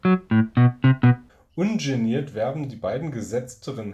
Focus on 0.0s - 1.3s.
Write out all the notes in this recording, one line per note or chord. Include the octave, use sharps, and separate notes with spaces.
F#3
A2
B2
C3
B2